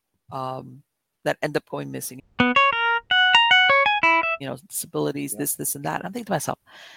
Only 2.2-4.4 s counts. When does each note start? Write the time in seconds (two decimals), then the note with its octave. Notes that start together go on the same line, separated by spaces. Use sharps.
2.40 B3
2.56 C#5
2.73 A#4
3.11 F#5
3.35 A#5
3.51 F#5
3.70 C#5
3.86 G#5
4.03 E4
4.23 E5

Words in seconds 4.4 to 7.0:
You know, disabilities, yeah. this, this, and that. And I'm thinking to myself,